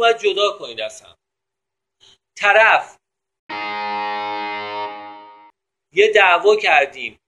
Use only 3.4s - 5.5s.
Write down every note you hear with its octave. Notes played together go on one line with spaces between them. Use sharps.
D#4 G#4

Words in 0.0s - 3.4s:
باید جدا کنید از هم طرف